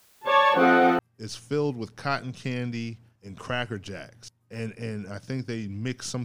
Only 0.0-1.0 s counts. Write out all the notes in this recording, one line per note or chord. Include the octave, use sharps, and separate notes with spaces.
C#5 D5 A5
F3 C4 A4 D#5 F#5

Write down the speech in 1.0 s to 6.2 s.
is filled with cotton candy and cracker jacks, and and I think they mix some